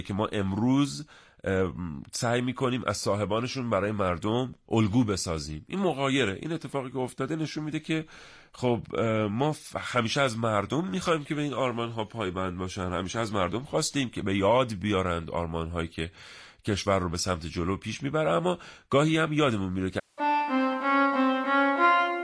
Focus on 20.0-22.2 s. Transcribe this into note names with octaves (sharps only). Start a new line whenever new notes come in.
D4
C4
C#4
C4
C#4
F4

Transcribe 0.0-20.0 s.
که ما امروز سعی می‌کنیم از صاحبانشون برای مردم الگو بسازیم. این مقایره این اتفاقی که افتاده نشون میده که خب ما همیشه از مردم می‌خوایم که به این آرمان ها پایبند باشن. همیشه از مردم خواستیم که به یاد بیارند آرمان هایی که کشور رو به سمت جلو پیش می‌بره. اما گاهی هم یادمون میره که